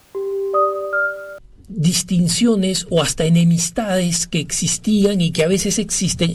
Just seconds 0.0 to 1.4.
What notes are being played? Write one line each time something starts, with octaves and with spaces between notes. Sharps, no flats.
G4
D5 D#6
D5 F6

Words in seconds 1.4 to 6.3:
distinciones o hasta enemistades que existían y que a veces existen